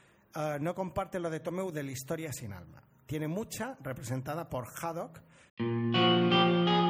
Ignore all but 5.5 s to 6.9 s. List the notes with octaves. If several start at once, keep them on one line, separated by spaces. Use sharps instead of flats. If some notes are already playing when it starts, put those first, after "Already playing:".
A#2
F3 F#4
F3 G4
G#4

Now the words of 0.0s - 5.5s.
Uh, no comparte lo de Tomeu de la historia sin alma. Tiene mucha, representada por Haddock,